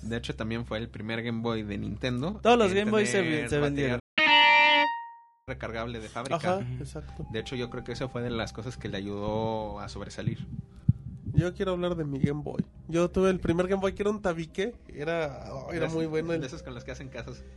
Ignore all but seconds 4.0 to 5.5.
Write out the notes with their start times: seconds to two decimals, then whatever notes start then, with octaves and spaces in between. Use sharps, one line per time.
4.18 D#4
4.27 D4 A#5